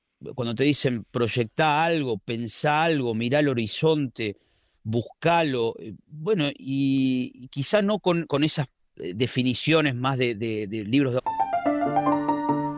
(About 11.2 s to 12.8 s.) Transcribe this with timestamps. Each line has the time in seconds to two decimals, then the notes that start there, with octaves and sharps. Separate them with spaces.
11.26 A5
11.40 G5
11.53 F5
11.66 D4 E5
11.81 D3 F5
11.96 G5
12.06 D4 C6
12.12 A#5
12.28 D4 A#5
12.49 D3 A#5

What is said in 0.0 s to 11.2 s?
cuando te dicen proyectá algo, pensá algo, mirá el horizonte, buscalo. Bueno, y, y quizá no con, con esas definiciones más de, de- de libros de